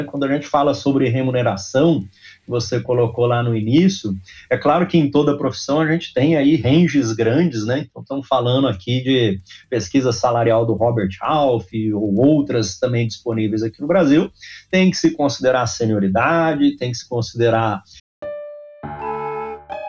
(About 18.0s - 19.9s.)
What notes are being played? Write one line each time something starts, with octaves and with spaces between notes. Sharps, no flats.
D5
D2
A4 G#5 A5 B5
D5 D#5 G5 G#5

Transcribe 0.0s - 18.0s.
Quando a gente fala sobre remuneração, que você colocou lá no início, é claro que em toda profissão a gente tem aí ranges grandes, né? Então estamos falando aqui de pesquisa salarial do Robert Half ou outras também disponíveis aqui no Brasil. Tem que se considerar a senioridade, tem que se considerar